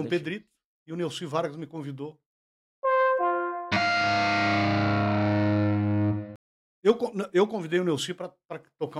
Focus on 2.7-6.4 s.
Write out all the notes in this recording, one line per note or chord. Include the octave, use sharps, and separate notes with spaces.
C5
F4
G#2 F5